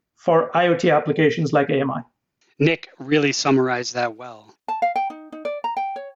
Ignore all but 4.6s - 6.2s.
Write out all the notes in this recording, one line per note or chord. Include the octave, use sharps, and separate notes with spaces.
A5
F5
G5
D#4
D#4
D5
A#5
G5
C#5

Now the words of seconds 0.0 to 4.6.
for IoT applications like AMI. Nick really summarized that well.